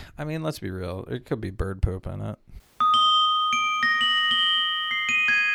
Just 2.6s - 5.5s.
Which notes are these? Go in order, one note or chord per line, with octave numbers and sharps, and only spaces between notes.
D#6
G7
D7
A#6
F#7
G7
C7
D#7
G#6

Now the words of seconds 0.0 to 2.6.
I mean, let's be real. It could be bird poop in it.